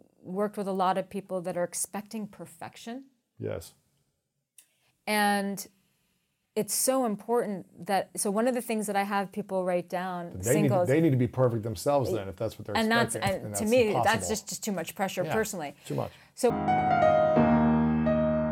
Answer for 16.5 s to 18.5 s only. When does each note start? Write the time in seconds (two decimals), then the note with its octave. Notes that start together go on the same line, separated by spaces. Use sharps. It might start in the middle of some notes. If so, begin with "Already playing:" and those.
Already playing: F2 D#3 G#3 F5 F#5
16.68 F#5
16.78 F#5
16.91 F5
17.02 D#5
17.36 D#2 D#3 A#3
18.06 D#5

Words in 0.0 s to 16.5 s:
worked with a lot of people that are expecting perfection, Yes. and it's so important that. So one of the things that I have people write down, They need, singles, they need to be perfect themselves then, if that's what they're and that's expecting. and, and to that's me that's just, just too much pressure Yeah, personally too much. so